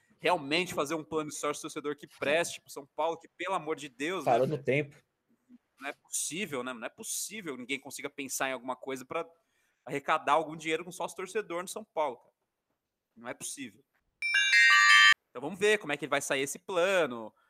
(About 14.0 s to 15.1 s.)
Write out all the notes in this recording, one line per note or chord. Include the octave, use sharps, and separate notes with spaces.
D7
G6 G#6 F7
G#6 A#6 C7 E7
D6 A6 F#7
A6 C7 C#7 E7 G7